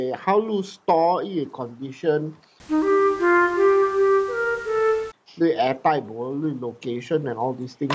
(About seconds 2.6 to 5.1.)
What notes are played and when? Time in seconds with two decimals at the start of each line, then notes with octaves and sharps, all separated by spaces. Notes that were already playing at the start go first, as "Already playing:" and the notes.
2.69 D#4
2.82 G4
3.19 F4
3.56 G4
3.92 G4
4.28 B4
4.32 A#4
4.65 A4